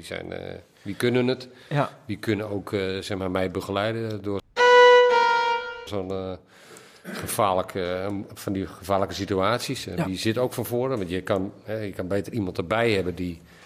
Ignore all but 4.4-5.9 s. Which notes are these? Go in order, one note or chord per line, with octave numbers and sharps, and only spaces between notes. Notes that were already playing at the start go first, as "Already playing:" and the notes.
B4
A#4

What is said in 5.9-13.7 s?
zo'n eh, gevaarlijke, eh, van die gevaarlijke situaties. Ja. Die zit ook van voren, want je kan, je kan beter iemand erbij hebben die